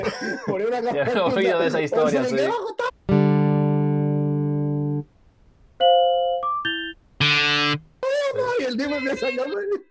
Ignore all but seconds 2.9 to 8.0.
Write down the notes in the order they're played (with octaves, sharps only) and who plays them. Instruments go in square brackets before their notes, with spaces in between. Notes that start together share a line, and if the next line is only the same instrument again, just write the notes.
[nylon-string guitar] D3 G3
[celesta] C5 F5 F#7
D6
E4 G6 A6 F7 G7
[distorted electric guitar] D3